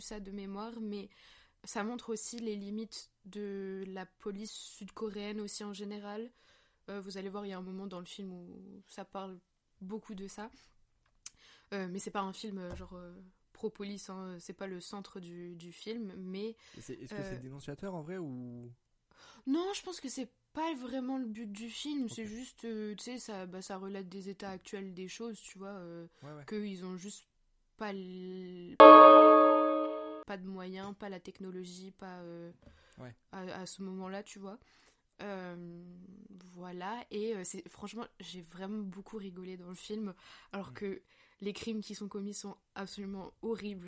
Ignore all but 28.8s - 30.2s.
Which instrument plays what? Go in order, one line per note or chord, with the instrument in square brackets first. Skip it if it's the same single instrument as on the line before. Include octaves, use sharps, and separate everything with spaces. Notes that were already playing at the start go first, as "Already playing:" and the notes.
Already playing: [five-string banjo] D#4 A4 C#5